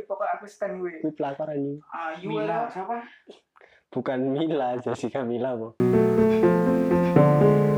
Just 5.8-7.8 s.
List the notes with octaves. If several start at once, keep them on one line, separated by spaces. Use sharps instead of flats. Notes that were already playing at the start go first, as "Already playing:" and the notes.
Already playing: B2 F#3
A3
A3
F3
C4
F3
D3
G#3